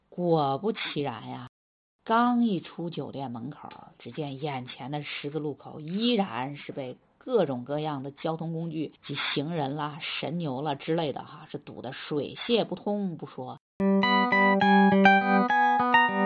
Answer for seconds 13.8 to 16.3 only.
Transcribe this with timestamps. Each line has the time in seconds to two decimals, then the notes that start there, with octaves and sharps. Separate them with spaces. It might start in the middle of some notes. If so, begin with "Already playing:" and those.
Already playing: G3
14.03 B3 B5
14.32 G3 B5
14.61 G3 G#5
14.92 G3
15.05 G5
15.21 B3
15.49 B3 G#5
15.80 B3
15.94 A#5
16.09 G3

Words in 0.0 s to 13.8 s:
果不其然呀，刚一出酒店门口，只见眼前的十字路口依然是被各种各样的交通工具及行人啦、神牛了之类的哈，是堵得水泄不通不说，